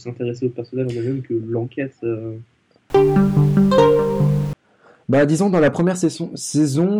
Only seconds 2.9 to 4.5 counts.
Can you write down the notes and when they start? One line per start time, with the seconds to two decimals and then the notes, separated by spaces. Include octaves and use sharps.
2.94 D3 G4
3.16 G3
3.37 D3
3.57 G3
3.71 C5
3.78 D3 A#4
3.99 G3
4.20 D3